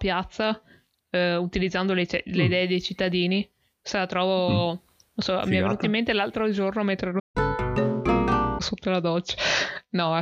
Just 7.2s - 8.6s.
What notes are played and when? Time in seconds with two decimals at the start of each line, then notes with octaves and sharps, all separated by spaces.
7.36 G1 C#3 A4 B4
7.59 G1 B2
7.76 C3 A3 G#4 C#5
8.05 A#1 B2 G3 A#3 C4 F4 G#4
8.28 A#3 D4 G4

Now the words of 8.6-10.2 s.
sotto la doccia. No,